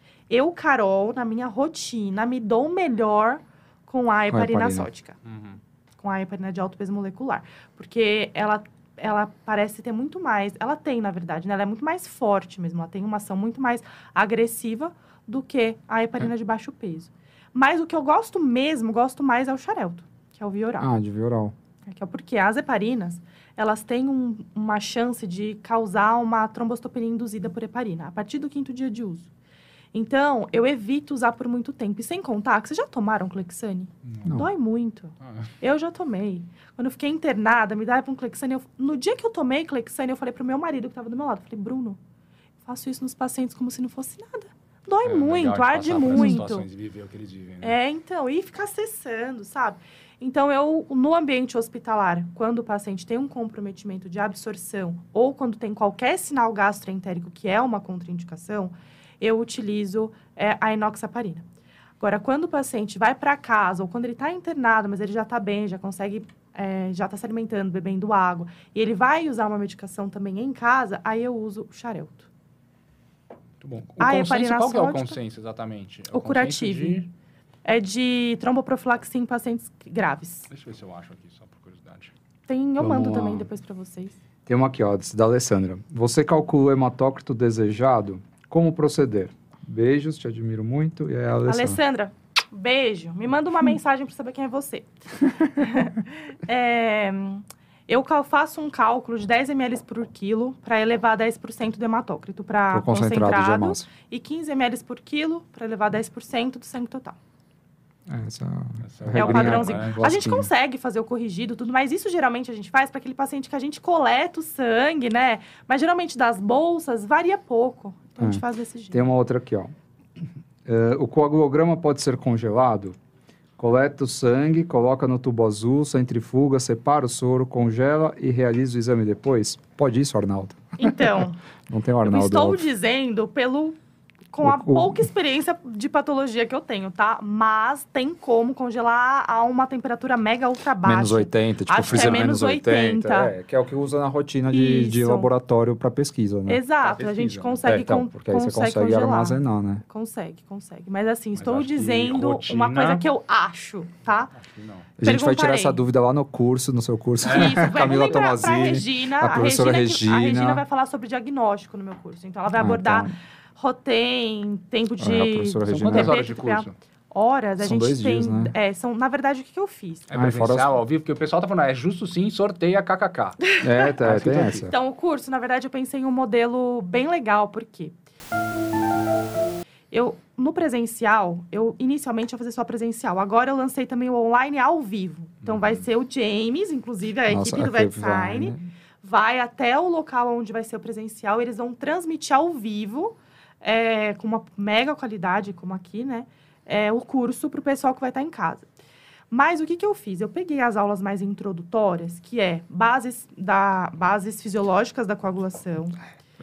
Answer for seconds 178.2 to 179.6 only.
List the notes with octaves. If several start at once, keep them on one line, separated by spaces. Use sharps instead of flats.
A2 F5
E4
A2 A5
G5
A2 F5
G5
E5
A3 F5
F3 E5